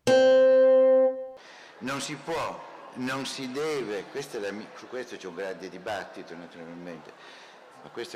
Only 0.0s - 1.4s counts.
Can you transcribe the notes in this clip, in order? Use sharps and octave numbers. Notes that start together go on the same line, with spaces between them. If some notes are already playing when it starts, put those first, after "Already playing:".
C4